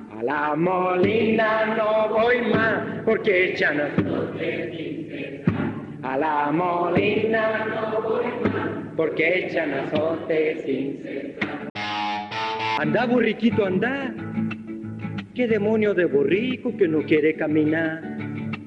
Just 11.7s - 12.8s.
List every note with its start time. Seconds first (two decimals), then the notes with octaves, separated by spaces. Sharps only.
11.76 G#2
12.31 A2
12.60 A2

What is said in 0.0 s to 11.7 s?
A la molina no voy más, porque echan cesar. A la molina no voy más, porque echan azote sin cesar.